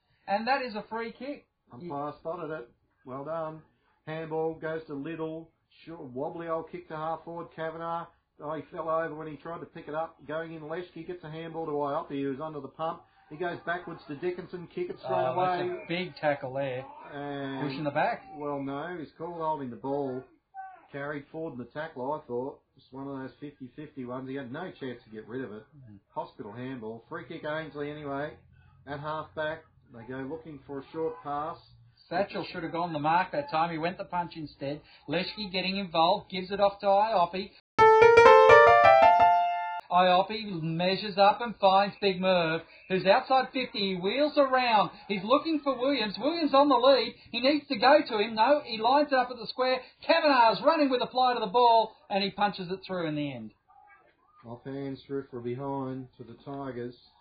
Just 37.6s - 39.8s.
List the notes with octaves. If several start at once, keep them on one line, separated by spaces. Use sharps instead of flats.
A4
A#4
A#4
A4 C5
A#4 D5
D5 F5
E5 G5
F5 A5
F5 A5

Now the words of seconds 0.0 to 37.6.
And that is a free kick. Umpire spotted it. Well done. Handball goes to Little. Sure, wobbly old kick to half forward. Kavanagh. Oh, he fell over when he tried to pick it up. Going in Leshke gets a handball to Iopi, who's under the pump. He goes backwards to Dickinson, kick it straight Oh, that's away. a big tackle there. And Pushing the back. Well, no, he's called holding the ball. Carried forward in the tackle, I thought. It's one of those 50-50 ones. He had no chance to get rid of it. Mm. Hospital handball. Free kick Ainslie anyway. At half back, they go looking for a short pass. Satchel should have gone the mark that time. He went the punch instead. Leshke getting involved, gives it off to Iopi.